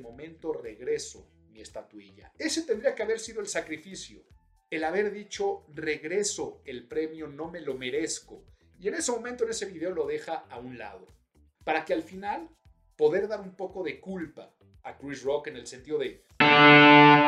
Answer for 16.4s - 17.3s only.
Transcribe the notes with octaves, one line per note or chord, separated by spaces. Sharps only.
D4 A4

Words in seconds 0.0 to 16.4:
momento regreso mi estatuilla. Ese tendría que haber sido el sacrificio. El haber dicho regreso el premio, no me lo merezco. Y en ese momento, en ese video, lo deja a un lado. Para que al final poder dar un poco de culpa a Chris Rock en el sentido de